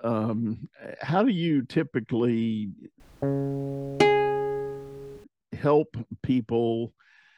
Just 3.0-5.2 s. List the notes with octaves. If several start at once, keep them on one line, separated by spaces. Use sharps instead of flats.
C#3
G#4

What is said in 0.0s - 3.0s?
Um, how do you typically